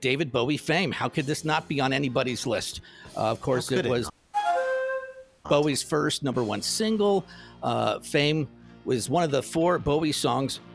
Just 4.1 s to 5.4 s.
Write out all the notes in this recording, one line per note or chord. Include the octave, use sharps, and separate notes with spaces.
G#5
F5
C5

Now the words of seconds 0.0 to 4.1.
David Bowie fame. How could this not be on anybody's list? Uh, of course, it could it was?